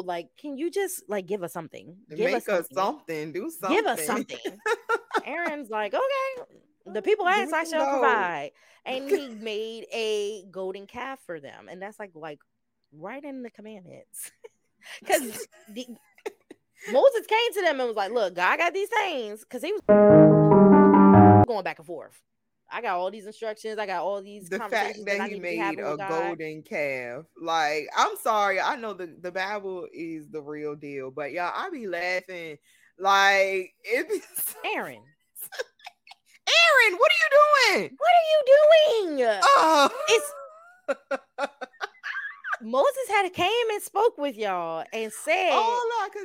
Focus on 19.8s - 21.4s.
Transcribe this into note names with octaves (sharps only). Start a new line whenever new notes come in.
G#3
D#3
G#3
G3
D4
G3
G#2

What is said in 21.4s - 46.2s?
going back and forth. I got all these instructions. I got all these. The fact that, he made a golden calf, like I'm sorry, I know the the Bible is the real deal, but y'all, I be laughing like it be so- Aaron. Aaron, what are you doing? What are you doing? Oh. It's Moses had came and spoke with y'all and said, oh,